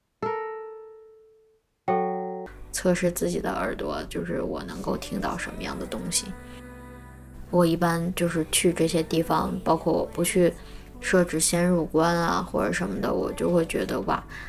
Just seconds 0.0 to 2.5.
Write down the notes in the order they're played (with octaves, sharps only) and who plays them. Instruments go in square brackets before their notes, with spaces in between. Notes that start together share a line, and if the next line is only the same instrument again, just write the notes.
[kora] A4 A#4
[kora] F#3 [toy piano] A4 G5